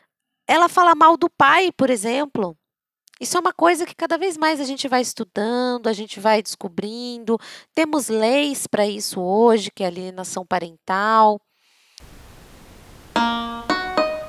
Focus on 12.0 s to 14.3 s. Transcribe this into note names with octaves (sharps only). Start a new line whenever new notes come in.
A#3
F#4
D#5